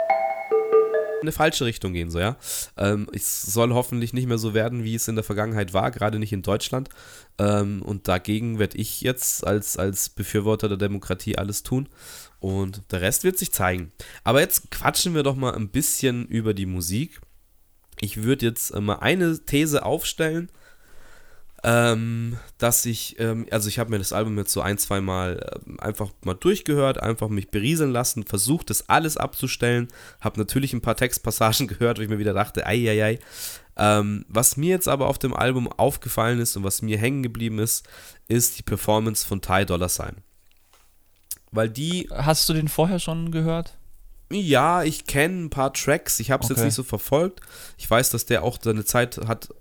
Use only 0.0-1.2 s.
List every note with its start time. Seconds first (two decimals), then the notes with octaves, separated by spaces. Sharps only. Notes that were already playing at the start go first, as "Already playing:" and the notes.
Already playing: E5
0.10 G5
0.30 G5
0.51 A4
0.73 A4
0.94 D#5